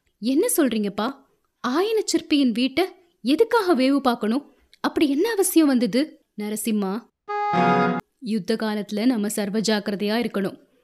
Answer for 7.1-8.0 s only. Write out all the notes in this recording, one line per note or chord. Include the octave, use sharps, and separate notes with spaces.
G#4
C#3 F3 F#3 B3 F5 D#6